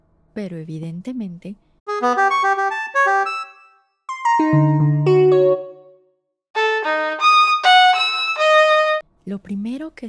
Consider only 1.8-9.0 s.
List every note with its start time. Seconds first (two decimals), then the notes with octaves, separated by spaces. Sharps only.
1.88 G#4
2.02 B3
2.17 G4
2.31 C#6
2.43 G4
2.57 G4
2.71 A5
2.95 C#5
3.06 G4
3.26 E6
4.09 C6
4.25 A#5
4.39 D#4
4.53 D3
4.80 D3
5.06 F#4
5.32 C#5
6.55 A4
6.85 D#4
7.21 D#6
7.63 F#5
7.95 E6
8.38 D#5